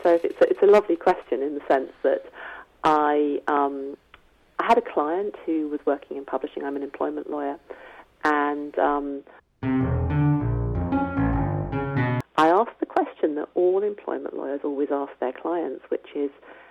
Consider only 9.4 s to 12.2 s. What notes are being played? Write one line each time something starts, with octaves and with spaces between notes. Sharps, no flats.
C3
E1
D3
A#1
F2
C#4
A1
G1
C#3
B2